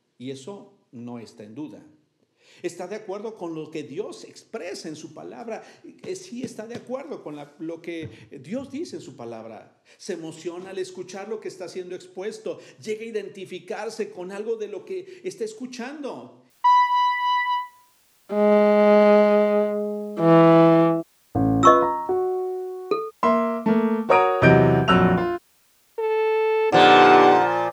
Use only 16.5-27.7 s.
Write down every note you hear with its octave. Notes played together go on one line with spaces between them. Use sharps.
B5
G#3
E3
A1
F4 B4 D#5 C#6 E6
A#5
F#4
A4
A#3 E5 C6
A3 A#3
F#4 A#4 C#5 A#5 D#6 D7
E2 C3 F#3 D#5 G6 D7
A#1 F2 F#3 E6 F#6 F7
F4
A4
A#2 D3 F3 B3 D#4 G4 F#5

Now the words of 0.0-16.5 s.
Y eso no está en duda. Está de acuerdo con lo que Dios expresa en su palabra. Sí está de acuerdo con lo que Dios dice en su palabra. Se emociona al escuchar lo que está siendo expuesto. Llega a identificarse con algo de lo que está escuchando.